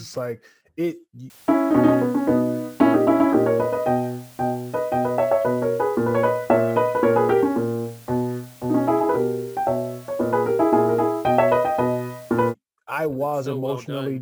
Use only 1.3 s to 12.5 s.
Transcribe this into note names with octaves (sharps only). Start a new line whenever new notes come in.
C#4 E4
D#4
B2 C#4
D#4
C#4
B3
C#4
B2 B3 D#4
A#2 C#4 E4
D#4 G4
C#4 E4
C#4 E4
A#2 D#4 G4
A#4 C#5
B4 D#5
B4 D#5
B2 D#5 G5
B2 D#5 G5
B4 D#5
B2 D#5 G5
B4 D#5
C#5 E5
C#5 E5
B2 B4 D#5
A#4 C#5
G#4 B4
A#2
B4
C#5
B4 D#5
A#2 C#5 E5
B4 D#5
B4
A#2 A#4 C#5
G#4 B4
G4 A#4
C#4
A#2
B2
B2
D#4
C#4
E4 G#4
E4 G#4
B4
B2 G4 A#4
G5
B2 C#5 E5
C#5
A#2 B4 D#5
G#4 B4
G4 A#4
E4 G#4
A#2 E4 G#4
A#4
E4 G#4
B2 D#5 G5
C#5 E5
B4 D#5
D#5 G5
B2 B4 D#5
A#2 A#4
B4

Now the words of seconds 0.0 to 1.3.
just like it